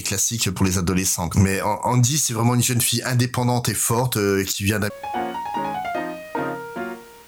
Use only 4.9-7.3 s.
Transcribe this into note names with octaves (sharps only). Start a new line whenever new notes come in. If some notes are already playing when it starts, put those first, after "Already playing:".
Already playing: C#5
G#5
F3 A#3 C#4 F4 F#5
A#5
G#5
D#3 G#3 C#4 A#5
G#5
F#5
F5
F3 C4 D#4 D#5
C#3 F3 C4 D#4 A#4
F#3 A#3 F4